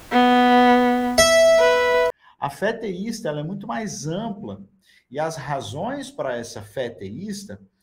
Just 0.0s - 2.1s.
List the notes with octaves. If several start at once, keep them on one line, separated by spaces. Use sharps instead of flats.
B3
E5
B4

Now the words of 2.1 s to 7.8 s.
A fé teísta é muito mais ampla e as razões para essa fé teísta,